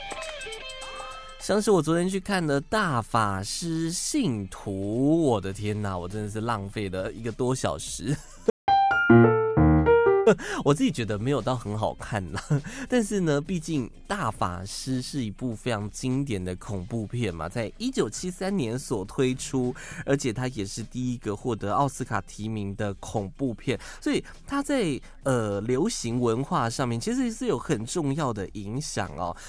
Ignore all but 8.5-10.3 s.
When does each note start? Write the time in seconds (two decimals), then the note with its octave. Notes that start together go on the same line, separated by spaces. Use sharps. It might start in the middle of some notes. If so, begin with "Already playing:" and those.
8.68 G5
8.91 F6
9.10 A#2
9.24 A4
9.57 D#2
9.86 A#4
10.06 G4